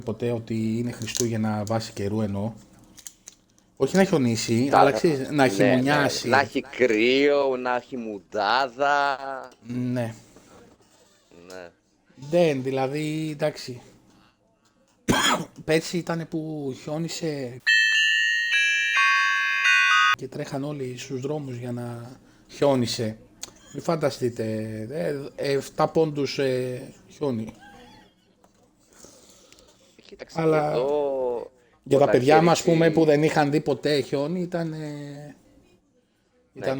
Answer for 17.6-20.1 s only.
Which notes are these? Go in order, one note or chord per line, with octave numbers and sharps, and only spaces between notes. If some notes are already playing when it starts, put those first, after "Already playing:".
A6 A#6 E7 G7
A6 F7 F#7
G#6 D7 E7 F#7
C#6 G6 C7 D#7 F7
F#6 G6 A#6 B6 D#7 F7
D#6 F#6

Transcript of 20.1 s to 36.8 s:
και τρέχαν όλοι στους δρόμους για να χιόνισε. Μην φανταστείτε, ε, 7 πόντους ε, χιόνι. Κοίταξε, Αλλά εδώ, Για τα όταν παιδιά έχει μας, ας πούμε, ρίξει- που δεν είχαν δει ποτέ χιόνι, ήταν, ε, ήταν